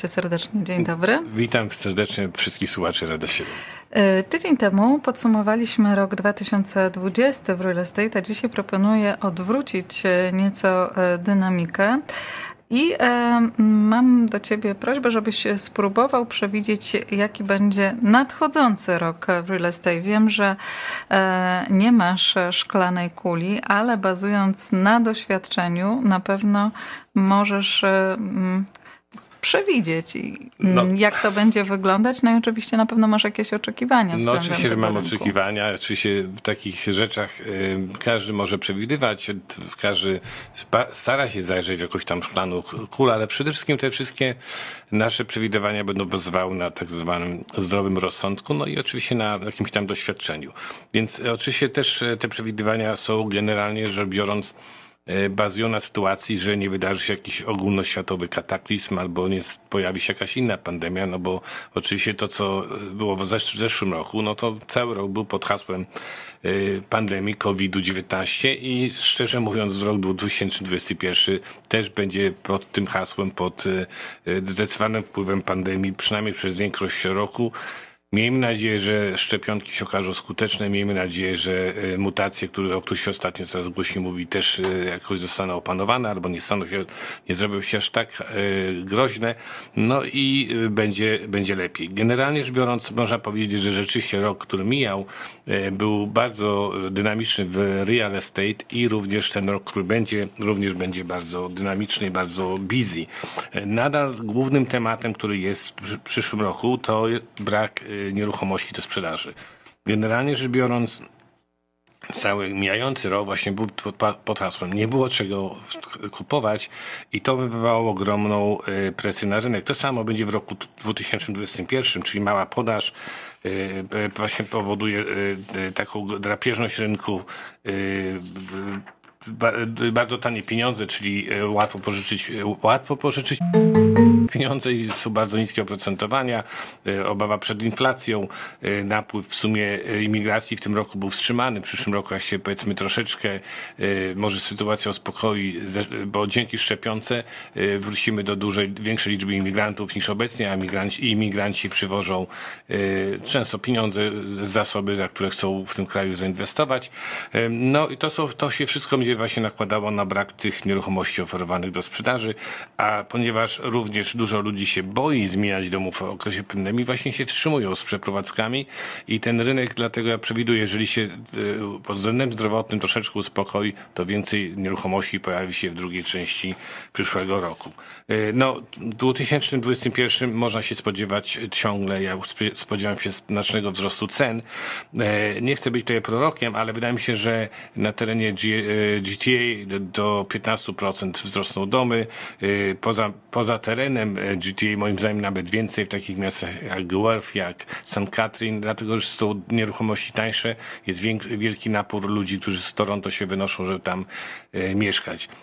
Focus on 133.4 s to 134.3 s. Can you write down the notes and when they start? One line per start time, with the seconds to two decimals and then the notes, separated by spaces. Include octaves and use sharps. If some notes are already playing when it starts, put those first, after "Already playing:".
Already playing: F3
133.54 E3 A3 A4
133.75 G#2 A3 A4
133.96 G#2 A#3 A#4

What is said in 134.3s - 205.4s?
pieniądze i są bardzo niskie oprocentowania, e, obawa przed inflacją, napływ w sumie imigracji w tym roku był wstrzymany, w przyszłym roku jak się powiedzmy troszeczkę może sytuacja uspokoi, bo dzięki szczepionce wrócimy do dużej, większej liczby imigrantów niż obecnie, a imigranci, imigranci przywożą często pieniądze, zasoby, za które chcą w tym kraju zainwestować. No i to, są, to się wszystko będzie właśnie nakładało na na brak tych nieruchomości oferowanych do sprzedaży, a ponieważ również dużo ludzi się boi zmieniać domów w okresie pandemii, właśnie się wstrzymują z przeprowadzkami i ten rynek, dlatego ja przewiduję, jeżeli się e, pod względem zdrowotnym troszeczkę uspokoi, to więcej nieruchomości pojawi się w drugiej części przyszłego roku. E, no, w 2021 można się spodziewać ciągle, ja spodziewam się znacznego wzrostu cen. E, nie chcę być tutaj prorokiem, ale wydaje mi się, że na terenie GTA do 15% wzrosną domy. Y, poza, poza terenem y, GTA moim zdaniem nawet więcej w takich miastach jak Guelph, jak St. Catherine, dlatego że są nieruchomości tańsze. Jest wielki napór ludzi, którzy z Toronto się wynoszą, żeby tam y, mieszkać.